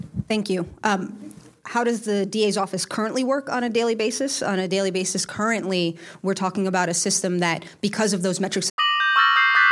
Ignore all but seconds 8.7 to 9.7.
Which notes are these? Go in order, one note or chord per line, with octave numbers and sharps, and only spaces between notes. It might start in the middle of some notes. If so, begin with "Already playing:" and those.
D6 D#6 A#6 D#7 F#7
G6
C#6 E6 F6 A6 A#6
D#6 G6 C7
D6 D#6 F#6 G6 A6 B6